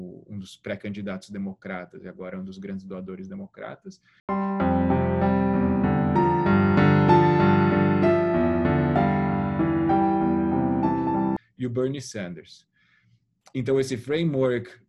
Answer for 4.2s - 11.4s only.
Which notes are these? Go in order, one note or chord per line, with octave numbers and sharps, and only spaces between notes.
G3 C6
F2
C3
G3
E2
D3
F3 A#5
G2
D3
F3 A5
G2
D3
F3 E5
E2
D3
G3 F5
G2
E3
G3 G5
E2
C3
E3 A5
A5
G3